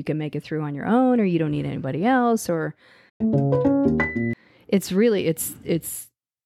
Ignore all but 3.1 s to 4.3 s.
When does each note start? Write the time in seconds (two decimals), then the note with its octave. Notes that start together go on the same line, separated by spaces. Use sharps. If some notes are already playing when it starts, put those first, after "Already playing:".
3.20 A3
3.33 C#3
3.52 B4
3.65 C#4
3.85 D#2
4.00 B6
4.15 A#2